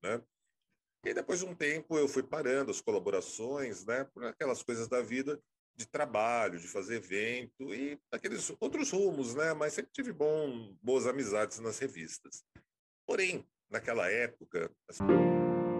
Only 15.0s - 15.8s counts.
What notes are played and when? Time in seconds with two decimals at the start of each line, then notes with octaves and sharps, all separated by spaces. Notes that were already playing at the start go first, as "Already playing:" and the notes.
Already playing: G2
15.09 F3 A#3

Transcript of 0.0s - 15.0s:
né? E depois de um tempo eu fui parando as colaborações, né, por aquelas coisas da vida, de trabalho, de fazer evento e aqueles outros rumos, né? Mas sempre tive bom, boas amizades nas revistas. Porém, naquela época, as